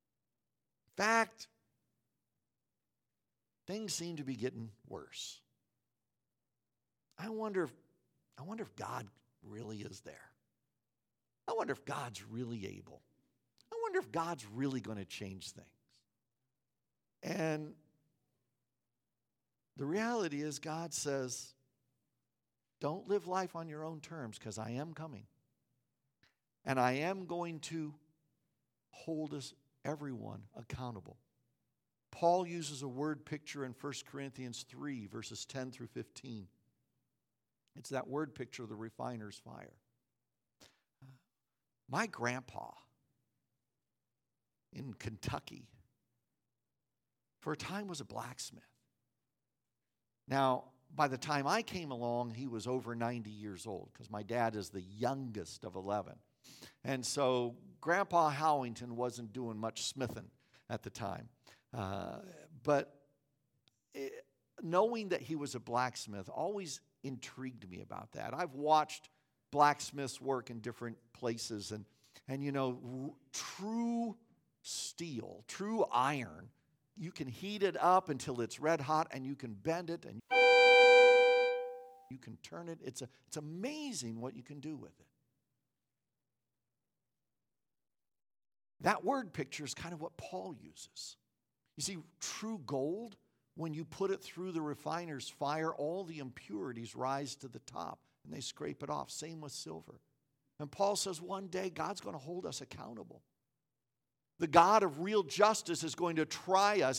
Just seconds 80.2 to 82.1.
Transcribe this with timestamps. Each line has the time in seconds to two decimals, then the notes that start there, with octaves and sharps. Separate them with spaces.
80.32 B4 G5